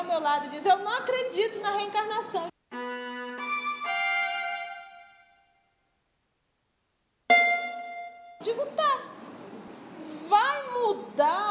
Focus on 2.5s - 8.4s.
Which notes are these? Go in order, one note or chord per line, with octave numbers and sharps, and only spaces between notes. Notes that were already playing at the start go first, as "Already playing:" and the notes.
B3
D6
F5 G5
F5